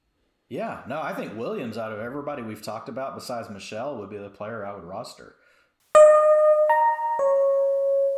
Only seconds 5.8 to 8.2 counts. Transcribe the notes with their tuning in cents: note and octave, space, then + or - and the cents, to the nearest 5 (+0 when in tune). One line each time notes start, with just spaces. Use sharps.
D#5 -30
A#5 -5
C#5 -10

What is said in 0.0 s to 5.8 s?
Yeah, no, I think Williams, out of everybody we've talked about besides Michel would be the player I would roster